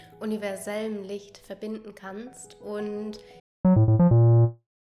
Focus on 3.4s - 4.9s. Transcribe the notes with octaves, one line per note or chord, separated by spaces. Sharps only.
F#3
A2
A2
F3
A#2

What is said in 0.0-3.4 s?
universellen Licht verbinden kannst und